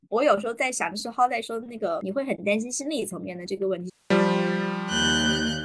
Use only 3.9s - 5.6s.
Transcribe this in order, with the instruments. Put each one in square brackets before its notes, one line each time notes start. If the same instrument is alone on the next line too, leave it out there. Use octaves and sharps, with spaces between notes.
[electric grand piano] F3 G3
[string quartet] D#2 F#6 G6